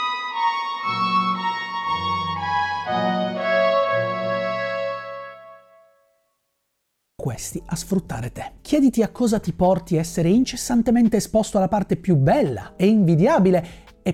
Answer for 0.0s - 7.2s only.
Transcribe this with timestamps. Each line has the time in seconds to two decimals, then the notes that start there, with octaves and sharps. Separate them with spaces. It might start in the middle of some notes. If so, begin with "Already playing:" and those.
Already playing: B5 D#6
0.35 A#5 C#6
0.85 A#2 F#3 C#6 E6
1.36 A#5 C#6
1.86 F#2 E3 A#5 C#6
2.37 G#5 B5
2.89 A#2 F#3 D#5 F#5
3.39 C#5 E5
3.90 A#2 F#3 C#5 E5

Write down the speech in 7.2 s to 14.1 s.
questi a sfruttare sfruttare te. Chiediti a cosa ti porti essere incessantemente esposto alla parte più bella e invidiabile e